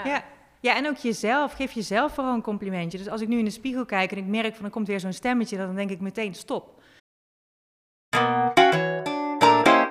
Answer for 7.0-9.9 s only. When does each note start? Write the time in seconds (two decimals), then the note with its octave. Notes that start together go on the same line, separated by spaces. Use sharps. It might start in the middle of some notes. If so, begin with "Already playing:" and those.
8.13 B2 A#3 B3
8.57 C#4 F#4 F5 G5
8.72 E3 C#5
9.06 D4
9.41 A#2 A3 D4 A#4 A#5
9.66 A#3 C#4 E4 G4 C5 D#5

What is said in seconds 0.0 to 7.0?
ja. ja. en ook jezelf. Geef jezelf vooral een complimentje. Dus als ik nu in de spiegel kijk en ik merk van er komt weer zo'n stemmetje, dan denk ik meteen stop.